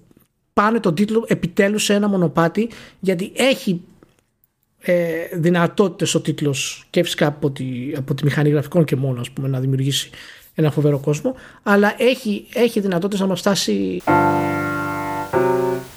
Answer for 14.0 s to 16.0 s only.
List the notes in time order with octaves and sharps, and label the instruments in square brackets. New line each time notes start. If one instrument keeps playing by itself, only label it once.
[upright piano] G2 D3 F3
C3 F#3